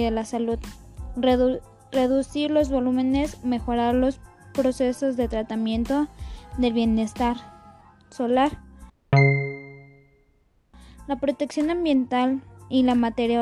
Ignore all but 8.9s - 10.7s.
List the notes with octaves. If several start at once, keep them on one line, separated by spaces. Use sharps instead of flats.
C#3 C7